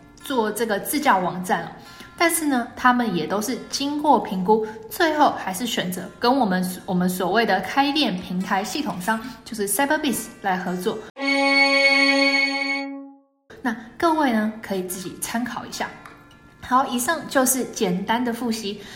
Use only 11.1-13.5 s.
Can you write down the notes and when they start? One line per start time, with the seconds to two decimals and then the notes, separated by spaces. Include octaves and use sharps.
11.20 C#4 C#7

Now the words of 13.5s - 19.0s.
那各位呢，可以自己参考一下。好，以上就是简单的复习。